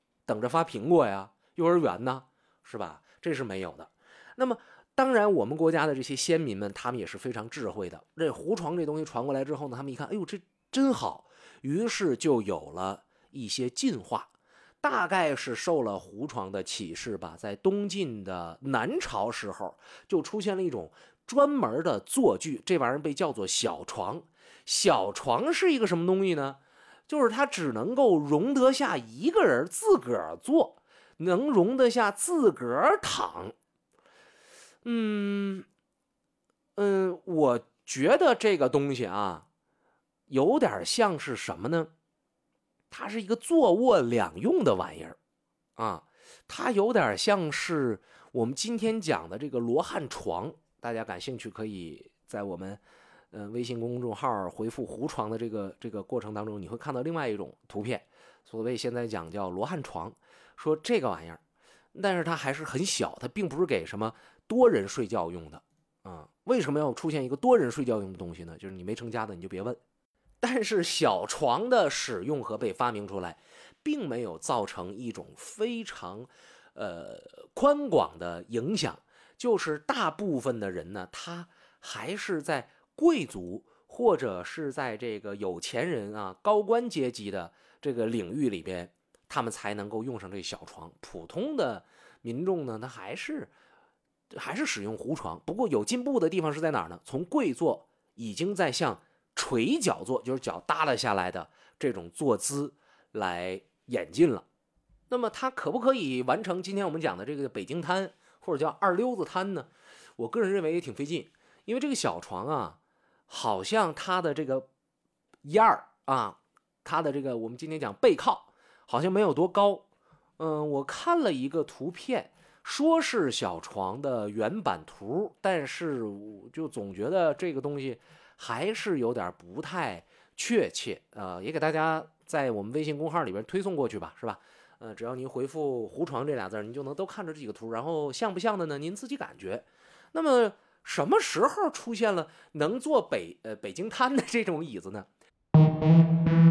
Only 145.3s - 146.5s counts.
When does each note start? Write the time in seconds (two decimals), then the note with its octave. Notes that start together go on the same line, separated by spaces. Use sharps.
145.54 D#3
145.82 D#3
145.89 E3
146.26 E3